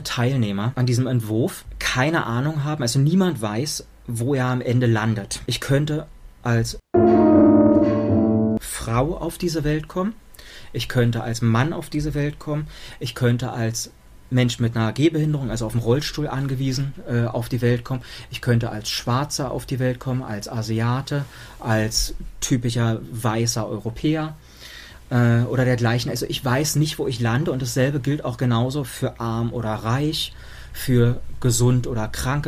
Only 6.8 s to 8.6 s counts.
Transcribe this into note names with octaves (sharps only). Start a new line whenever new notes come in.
A2 A3 F4
D#4
A2 A3 D4
A2 A3
A2 A3